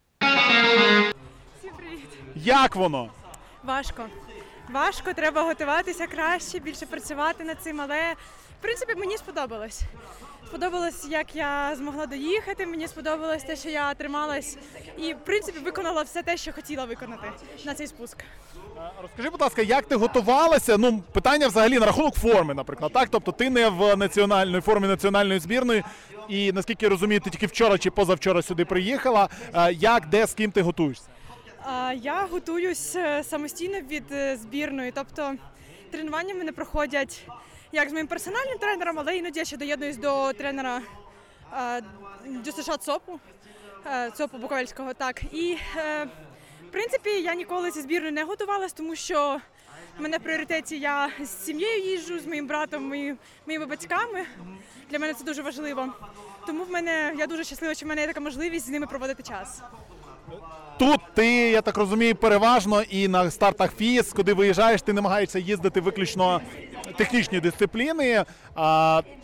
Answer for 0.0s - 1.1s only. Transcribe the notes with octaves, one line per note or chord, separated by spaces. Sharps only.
C#4
B3
A#3
A#3
G#3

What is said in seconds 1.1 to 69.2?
Як воно? Важко. Важко, треба готуватися краще, більше працювати над цим, але в принципі мені сподобалось. Сподобалось, як я змогла доїхати. Мені сподобалось те, що я трималась і в принципі виконала все те, що хотіла виконати на цей спуск. Розкажи, будь ласка, як ти готувалася? Ну, питання взагалі на рахунок форми, наприклад. Так, тобто ти не в національної формі національної збірної, і наскільки я розумію, ти тільки вчора чи позавчора сюди приїхала. Як, де, з ким ти готуєшся? Я готуюсь е, самостійно від е, збірної, тобто тренування мене проходять як з моїм персональним тренером, але іноді я ще доєднуюсь до тренера е, ДЮСШ ЦОПу, е, ЦОПу Буковельського. Так. І в принципі я ніколи зі збірною не готувалась, тому що в мене в пріоритеті я з сім'єю їжджу, з моїм братом, мої- моїми батьками. Для мене це дуже важливо. Тому в мене я дуже щаслива, що в мене є така можливість з ними проводити час. Тут ти, я так розумію, переважно і на стартах ФІС, куди виїжджаєш, ти намагаєшся їздити виключно технічні дисципліни. А,